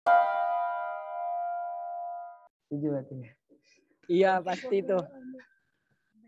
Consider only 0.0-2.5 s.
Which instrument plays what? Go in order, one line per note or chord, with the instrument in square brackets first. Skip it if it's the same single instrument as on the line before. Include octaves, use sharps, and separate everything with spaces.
[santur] D#5 F5 G5 B5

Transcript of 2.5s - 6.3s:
Setuju berarti. Iya, pasti itu.